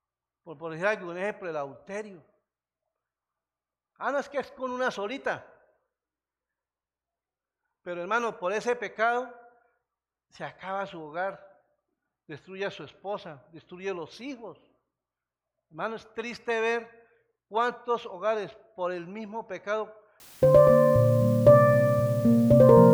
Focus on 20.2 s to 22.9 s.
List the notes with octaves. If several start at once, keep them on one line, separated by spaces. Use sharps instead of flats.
D3 C5
D5
A#3 C5
A#2
G3 A#3
C3 D5
A#3
A#2
A#3
C3 D5
C5
A#4
F3 A#3